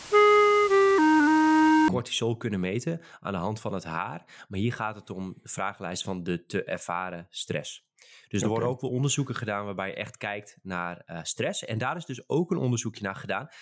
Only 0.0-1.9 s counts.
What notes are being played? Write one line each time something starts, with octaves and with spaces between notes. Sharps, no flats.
G#4
G4
D#4
D4
D#4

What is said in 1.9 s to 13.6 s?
cortisol kunnen meten aan de hand van het haar. Maar hier gaat het om de vragenlijst van de te ervaren stress. Dus er worden ook wel onderzoeken gedaan waarbij je echt kijkt naar uh, stress. En daar is dus ook een onderzoekje naar gedaan.